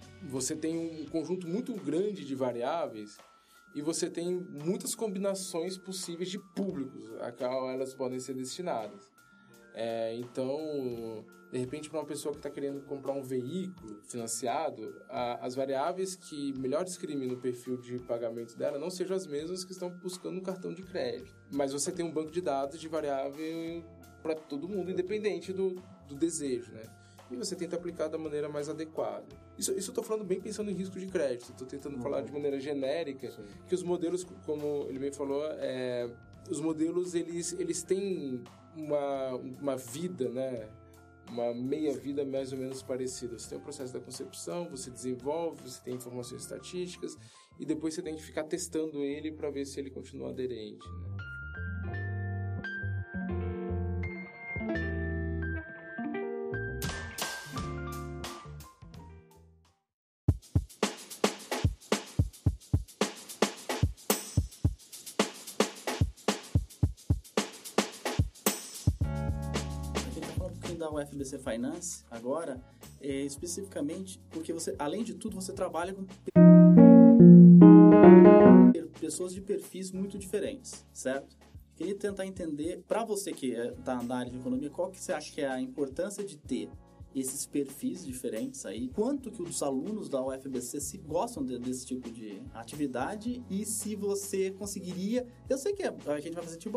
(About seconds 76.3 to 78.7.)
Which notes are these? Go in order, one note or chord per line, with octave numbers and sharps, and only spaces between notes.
F3 D#4
A#3 C#4
F3
G#3 D#4
G#3
F#3 F4
G#3
G#3
F#3 B3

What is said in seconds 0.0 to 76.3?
você tem um conjunto muito grande de variáveis e você tem muitas combinações possíveis de públicos a qual elas podem ser destinadas. É, então, de repente, para uma pessoa que está querendo comprar um veículo financiado, a, as variáveis que melhor discriminam o perfil de pagamento dela não sejam as mesmas que estão buscando um cartão de crédito. Mas você tem um banco de dados de variável para todo mundo, independente do, do desejo, né? e você tenta aplicar da maneira mais adequada. Isso, isso eu estou falando bem pensando em risco de crédito, estou tentando uhum. falar de maneira genérica, Sim. que os modelos, como ele bem falou, é, os modelos eles, eles têm uma, uma vida, né? Uma meia-vida mais ou menos parecida. Você tem o processo da concepção, você desenvolve, você tem informações estatísticas e depois você tem que ficar testando ele para ver se ele continua aderente. Né? FBC Finance agora, é, especificamente porque você, além de tudo, você trabalha com